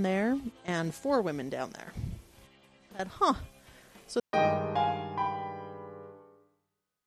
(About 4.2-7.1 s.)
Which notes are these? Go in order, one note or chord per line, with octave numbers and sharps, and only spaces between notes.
G2 D#3 G#3 D#5 G5
F5 G#5
G5 B5